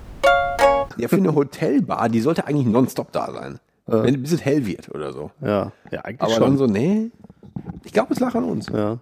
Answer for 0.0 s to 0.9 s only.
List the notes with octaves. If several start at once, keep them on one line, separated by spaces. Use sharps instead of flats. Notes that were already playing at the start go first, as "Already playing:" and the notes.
C#5 F5
A#3 C#4 C#5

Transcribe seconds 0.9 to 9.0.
ja, für eine Hotelbar, die sollte eigentlich nonstop da sein. Wenn, bis es hell wird oder so. Ja, ja eigentlich Aber schon. dann so, nee. Ich glaube, es lag an uns. ja.